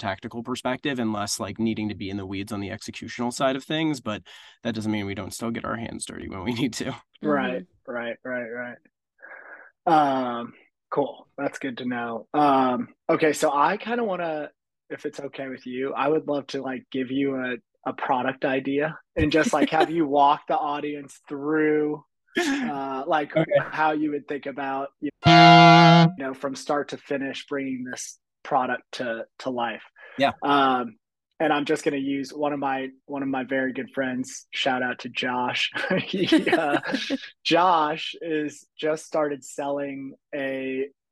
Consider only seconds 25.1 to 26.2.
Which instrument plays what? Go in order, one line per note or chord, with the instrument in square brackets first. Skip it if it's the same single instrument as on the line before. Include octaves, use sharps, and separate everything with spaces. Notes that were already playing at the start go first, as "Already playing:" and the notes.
[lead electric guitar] E3 [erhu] F5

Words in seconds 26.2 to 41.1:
know, from start to finish, bringing this product to to life. Yeah. Um, and I'm just going to use one of my one of my very good friends. Shout out to Josh. he, uh, Josh is just started selling a